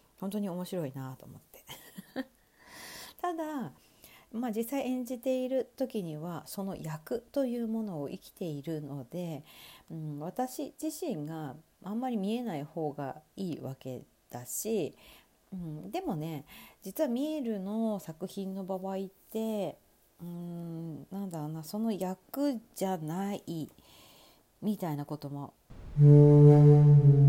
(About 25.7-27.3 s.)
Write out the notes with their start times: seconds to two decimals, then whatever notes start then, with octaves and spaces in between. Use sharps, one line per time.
25.96 D3
26.95 C#3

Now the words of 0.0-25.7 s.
本当に面白いなと思って。ただまあ実際演じている時にはその役というものを生きているので、うん、私自身があんまり見えない方がいいわけだし、うん、でもね実はミエルの作品の場合ってうんなんだろうなその役じゃないみたいなことも